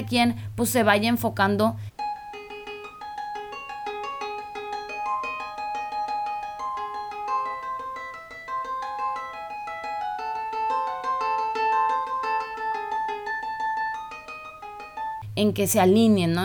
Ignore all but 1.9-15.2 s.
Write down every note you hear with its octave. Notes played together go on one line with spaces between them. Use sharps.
G#5
G#5
G#4
G#4
G#4
D#6
G#5
G#5
G#4
C#5
G#5
G#4
C#5
G#4
G#5
G#4
G#5
D#5
C6
D#5
G#5
G#5
D#5
G#5
G#5
D#5
G#5
C6
G#4
G#5
G#4
C5
E5
C5
C5
E5
E5
E5
C5
C5
G#5
C5
E5
G#5
G#5
E5
G#5
F#5
A4
A4
A4
C5
F#5
C5
A4
A4
A4
C5
C5
C5
A4
A4
A4
G#4
A5
G#4
A5
A5
A5
A5
D#6
D#5
D#5
D#6
G#4
D#5
A5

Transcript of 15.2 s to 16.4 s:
en que se alineen, ¿no?